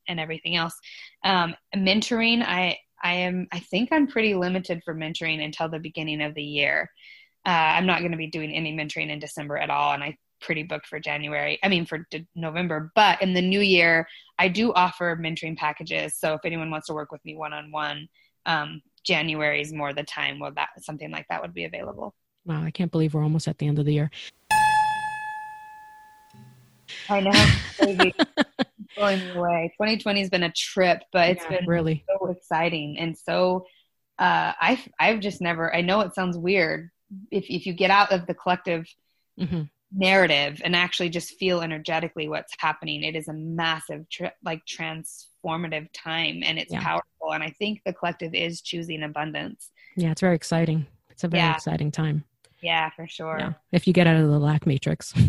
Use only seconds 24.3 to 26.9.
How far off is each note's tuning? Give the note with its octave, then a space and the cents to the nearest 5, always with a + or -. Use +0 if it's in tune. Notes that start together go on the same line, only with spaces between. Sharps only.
A5 -45